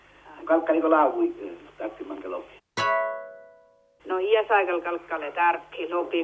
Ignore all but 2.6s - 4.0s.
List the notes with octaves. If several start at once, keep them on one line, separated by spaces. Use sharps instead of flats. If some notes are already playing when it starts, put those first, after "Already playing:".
B4 C#5 E5 B5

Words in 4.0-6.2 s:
No iya saikal kalkkale tarkki lopi.